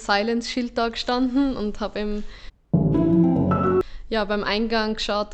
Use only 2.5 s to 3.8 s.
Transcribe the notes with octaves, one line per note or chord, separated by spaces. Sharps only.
A1
E4
F3
C4
F#1
E6
F#4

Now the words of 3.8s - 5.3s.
ja, beim Eingang geschaut,